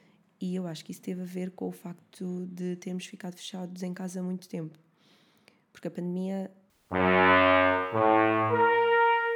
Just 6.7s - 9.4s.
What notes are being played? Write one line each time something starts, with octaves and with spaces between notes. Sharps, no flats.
F#2
A2
A#4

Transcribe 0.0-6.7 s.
E eu acho que isso teve a ver com o facto de termos ficado fechados em casa há muito tempo. Porque a pandemia,